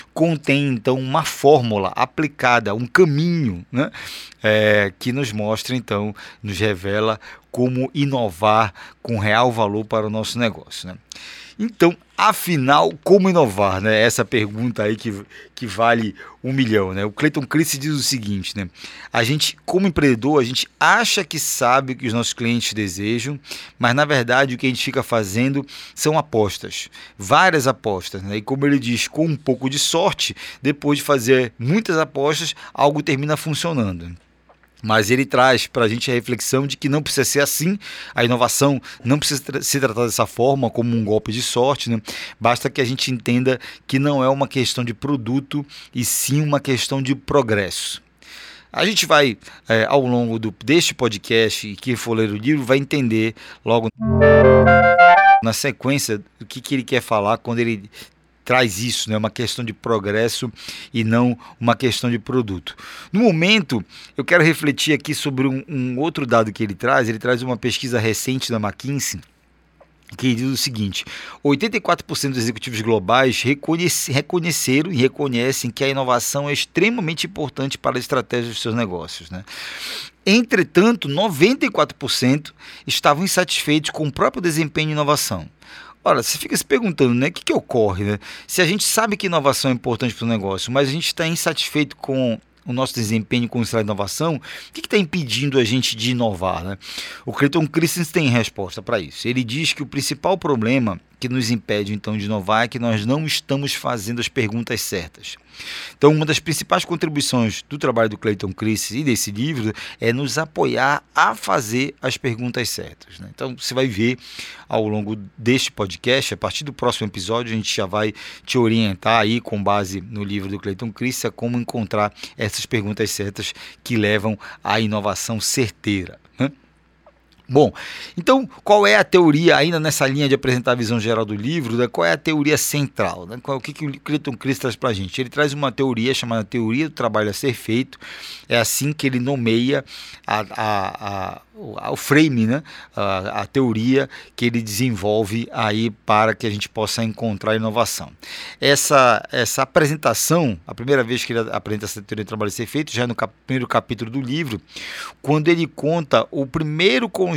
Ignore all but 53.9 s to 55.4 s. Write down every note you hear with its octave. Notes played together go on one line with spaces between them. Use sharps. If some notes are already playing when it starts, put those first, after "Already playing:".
F2 C3 A3
A4 D5
G4 C5
C5 F5
C5 F5
C5 F5
A5
D5 G5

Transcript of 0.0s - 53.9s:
contém então uma fórmula aplicada, um caminho, né, é, que nos mostra então, nos revela como inovar com real valor para o nosso negócio. Né? Então, afinal, como inovar? Né? Essa pergunta aí que, que vale um milhão. Né? O Clayton Christie diz o seguinte: né? a gente, como empreendedor, a gente acha que sabe o que os nossos clientes desejam, mas na verdade o que a gente fica fazendo são apostas, várias apostas. Né? E como ele diz, com um pouco de sorte, depois de fazer muitas apostas, algo termina funcionando. Mas ele traz para a gente a reflexão de que não precisa ser assim, a inovação não precisa tra ser tratada dessa forma, como um golpe de sorte, né? basta que a gente entenda que não é uma questão de produto e sim uma questão de progresso. A gente vai, é, ao longo do, deste podcast, e quem for ler o livro, vai entender logo